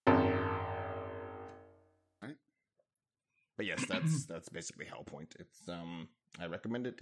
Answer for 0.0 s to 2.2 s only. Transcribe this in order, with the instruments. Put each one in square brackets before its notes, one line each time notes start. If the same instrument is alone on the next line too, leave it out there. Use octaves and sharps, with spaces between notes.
[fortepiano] G#1 F#2 A5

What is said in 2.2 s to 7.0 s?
Right. But yes, that's that's basically Hellpoint. It's um I recommend it.